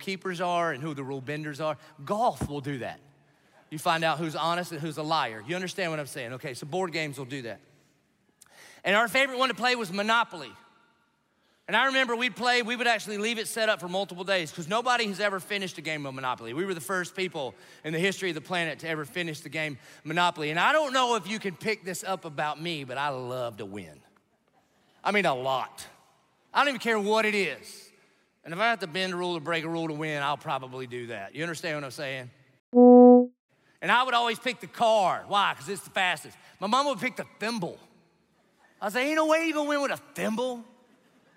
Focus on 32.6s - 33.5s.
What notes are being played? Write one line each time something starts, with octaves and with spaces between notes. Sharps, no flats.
B3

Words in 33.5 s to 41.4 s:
And I would always pick the car. Why? Because it's the fastest. My mom would pick the thimble. I say, ain't no way you gonna win with a thimble.